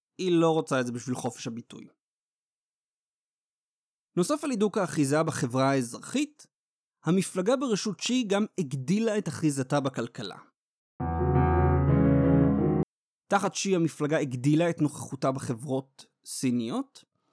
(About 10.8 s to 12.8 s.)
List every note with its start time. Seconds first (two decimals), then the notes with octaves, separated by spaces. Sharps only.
11.00 E2
11.18 C#3 F#3
11.35 E2
11.52 C#3 F#3
11.70 C#3
11.88 E3 G#3 C#4
12.05 C#3
12.22 E3 G#3 C#4
12.41 G#2
12.58 D#3 F#3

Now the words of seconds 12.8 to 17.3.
תחת שי המפלגה הגדילה את נוכחותה בחברות סיניות,